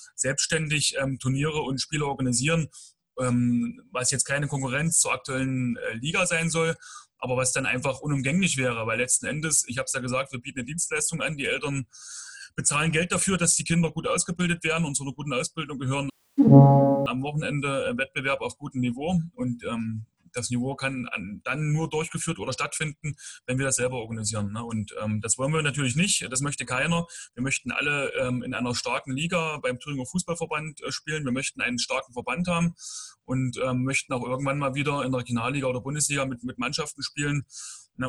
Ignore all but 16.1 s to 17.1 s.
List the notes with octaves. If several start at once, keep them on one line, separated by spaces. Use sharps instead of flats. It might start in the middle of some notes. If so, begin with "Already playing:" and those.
C#4
A#3
C#3